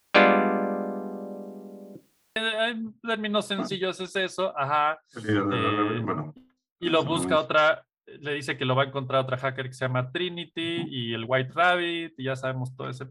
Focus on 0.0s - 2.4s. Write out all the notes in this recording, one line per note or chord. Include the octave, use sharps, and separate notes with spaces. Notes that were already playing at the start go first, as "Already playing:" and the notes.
G3 G#3 B3 D4 F4